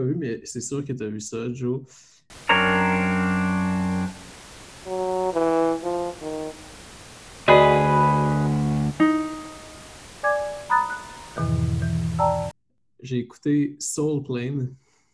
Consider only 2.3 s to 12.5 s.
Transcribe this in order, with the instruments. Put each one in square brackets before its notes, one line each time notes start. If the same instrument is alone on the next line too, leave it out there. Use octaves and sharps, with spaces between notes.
[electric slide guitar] F#2 C4 D4 A#4 C#5 A#5
[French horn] F#3
E3
F3
D#3
[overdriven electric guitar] D2 [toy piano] F#4 D5 D#5 [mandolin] G#4 B4
[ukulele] D#4
[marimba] D5 G#5 D6 G#6
A#5 B5 D#6 F#6 A6
F#6
E2 G#2 B2 D#3 E3
E3
D5 G5 A5 A#5 E6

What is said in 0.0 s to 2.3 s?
vu, mais c'est sûr que tu as vu ça, Joe.